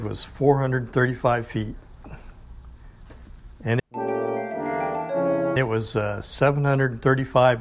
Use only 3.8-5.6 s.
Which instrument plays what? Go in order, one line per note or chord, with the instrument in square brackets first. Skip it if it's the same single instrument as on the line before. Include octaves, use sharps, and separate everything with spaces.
[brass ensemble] A#2 A3 C#4 G4 A#4 [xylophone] A5
[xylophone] G5
E5
F5
[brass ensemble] E2 D3 G3 A#3 D4 [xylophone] E5
[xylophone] F5
G5
A5
[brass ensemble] F2 C#3 F3 C#4 E4 [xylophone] C#5